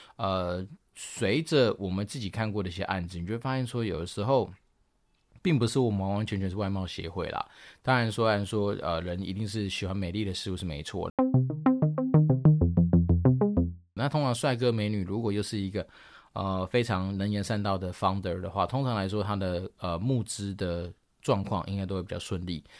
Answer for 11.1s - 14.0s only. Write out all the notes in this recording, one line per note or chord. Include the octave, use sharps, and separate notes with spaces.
C4
C3
D#3
C4
D#3
C4
D#3
C3
D#3
F2
F2
F2
F2
C3
G#3
F2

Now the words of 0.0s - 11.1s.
呃，随着我们自己看过的一些案子，你就会发现说，有的时候。并不是我们完完全全是外貌协会啦。当然说，然说，呃，人一定是喜欢美丽的事物是没错。